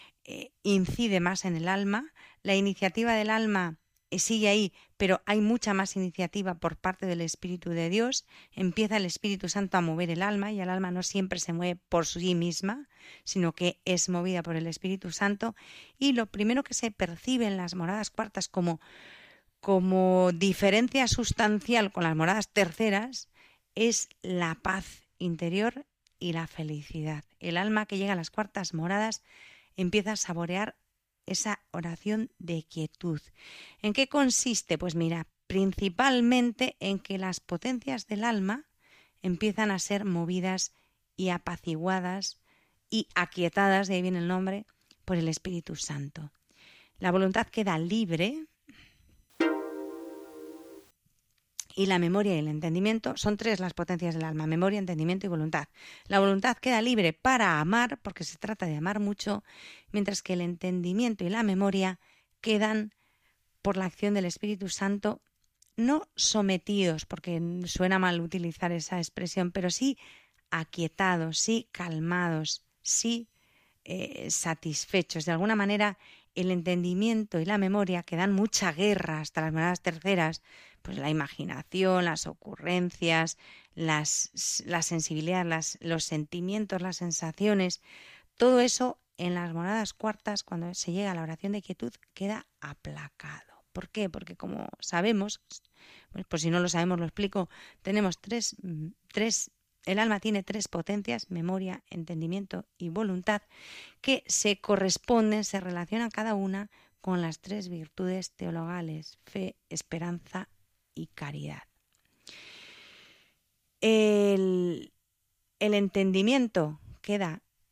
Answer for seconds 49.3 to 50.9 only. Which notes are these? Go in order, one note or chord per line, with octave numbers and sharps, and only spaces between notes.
D#4 E4 G4 A#4 C5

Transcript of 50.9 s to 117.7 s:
y la memoria y el entendimiento son tres las potencias del alma, memoria, entendimiento y voluntad. La voluntad queda libre para amar, porque se trata de amar mucho, mientras que el entendimiento y la memoria quedan por la acción del Espíritu Santo no sometidos, porque suena mal utilizar esa expresión, pero sí aquietados, sí calmados, sí eh, satisfechos. De alguna manera, el entendimiento y la memoria que dan mucha guerra hasta las moradas terceras, pues la imaginación, las ocurrencias, las, la sensibilidad, las, los sentimientos, las sensaciones, todo eso en las moradas cuartas, cuando se llega a la oración de quietud, queda aplacado. ¿Por qué? Porque como sabemos, pues, pues si no lo sabemos lo explico, tenemos tres, tres el alma tiene tres potencias, memoria, entendimiento y voluntad, que se corresponden, se relacionan cada una con las tres virtudes teologales, fe, esperanza y caridad. El, el entendimiento queda